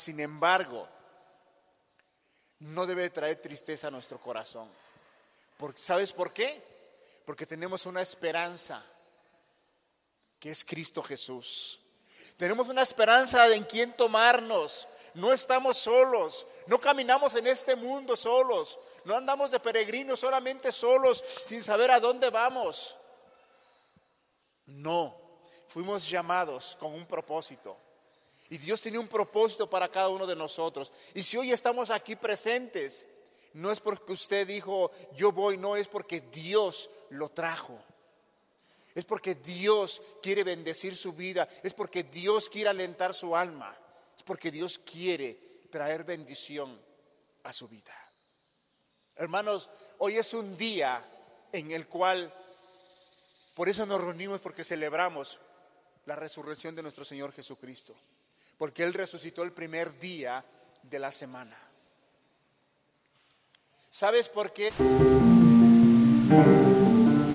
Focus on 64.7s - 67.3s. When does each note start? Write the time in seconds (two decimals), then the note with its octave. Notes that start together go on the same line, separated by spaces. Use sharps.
64.79 D2 C3
64.99 D2 C3
65.20 A#2 F3
65.41 A#2 D3
65.61 F4
65.83 C3
66.03 D4
66.24 G3
66.30 D#3
66.37 D3
66.44 C3 G3
66.65 C3 G3
66.86 A#2 A4
67.06 D3 D4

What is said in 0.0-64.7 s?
sin embargo, no debe traer tristeza a nuestro corazón. ¿Sabes por qué? Porque tenemos una esperanza, que es Cristo Jesús. Tenemos una esperanza en quien tomarnos. No estamos solos, no caminamos en este mundo solos, no andamos de peregrinos solamente solos sin saber a dónde vamos. No, fuimos llamados con un propósito. Y Dios tiene un propósito para cada uno de nosotros. Y si hoy estamos aquí presentes, no es porque usted dijo, yo voy, no, es porque Dios lo trajo. Es porque Dios quiere bendecir su vida, es porque Dios quiere alentar su alma, es porque Dios quiere traer bendición a su vida. Hermanos, hoy es un día en el cual por eso nos reunimos, porque celebramos la resurrección de nuestro Señor Jesucristo, porque Él resucitó el primer día de la semana. ¿Sabes por qué